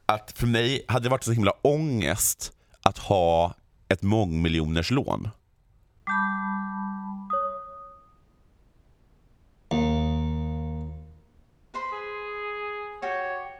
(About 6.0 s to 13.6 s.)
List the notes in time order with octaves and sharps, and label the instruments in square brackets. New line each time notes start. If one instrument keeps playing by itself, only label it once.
[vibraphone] G3 A5 B5 [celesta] D6 G6
[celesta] C#5 D#6
[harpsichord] D#2
[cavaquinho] B4 C5 C6
[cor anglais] G#4
[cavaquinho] F#4 G4 [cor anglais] C#5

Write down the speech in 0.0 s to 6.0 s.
Att för mig hade det varit så himla ångest att ha ett mångmiljoners lån.